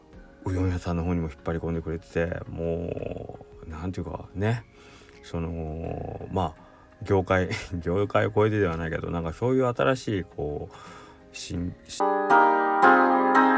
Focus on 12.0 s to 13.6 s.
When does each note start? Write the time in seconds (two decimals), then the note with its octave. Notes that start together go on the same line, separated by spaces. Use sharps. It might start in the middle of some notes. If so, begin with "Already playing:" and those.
Already playing: G3 D4 G#4
12.30 G3 A#3 D#4 A#4
12.82 G3 C4 F4 G#4
13.35 C4 D#4 G#4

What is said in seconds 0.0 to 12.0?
うどん屋さんの方にも引っ張り込んでくれててもう何て言うかね。そのまあ業界業界を超えてではないけどなんかそういう新しいこう進